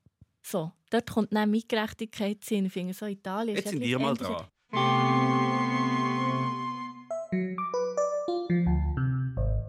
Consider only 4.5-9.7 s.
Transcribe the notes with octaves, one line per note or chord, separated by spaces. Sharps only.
C3 A3 B3 G4 C6 C#6
E5
F#3
D6
B4
D5
F4
F3
D2
C3
G#1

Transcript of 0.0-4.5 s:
So, dort kommt dann Mitgerechtigkeit hin. Ich finde so, Italien ist Jetzt sind ihr mal dran.